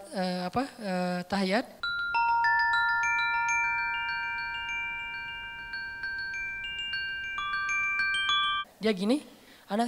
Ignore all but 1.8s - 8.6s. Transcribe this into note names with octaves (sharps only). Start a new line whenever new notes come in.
F6
F6
A#5
A#5
A6
A6
F6
A6
D7
F6
A#5
D7
G6
G6
F7
G6
D7
G6
F7
D7
G6
F7
G6
F7
G6
G6
G6
G6
G6
G6
D7
D7
F7
F7
G6
G6
D7
D6
G6
D7
D7
G6
G7
D6
G7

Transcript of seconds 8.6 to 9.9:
dia gini, anak